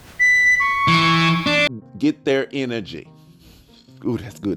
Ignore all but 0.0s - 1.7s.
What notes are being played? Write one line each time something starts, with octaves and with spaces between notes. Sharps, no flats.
B6
C#6
E3
D4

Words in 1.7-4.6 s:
get their energy. Ooh, that's good.